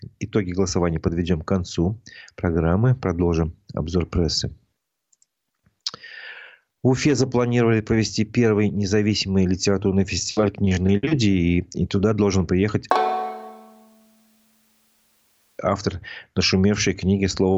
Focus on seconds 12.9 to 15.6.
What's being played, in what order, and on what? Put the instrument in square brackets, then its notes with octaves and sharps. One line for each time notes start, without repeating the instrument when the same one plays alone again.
[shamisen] A3 F#4